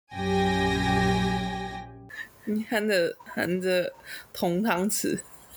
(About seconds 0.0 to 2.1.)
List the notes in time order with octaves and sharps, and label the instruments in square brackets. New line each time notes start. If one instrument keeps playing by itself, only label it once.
[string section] A#1 F#2 G4 G5 G#5 A#6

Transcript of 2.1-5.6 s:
你含着含着铜汤匙，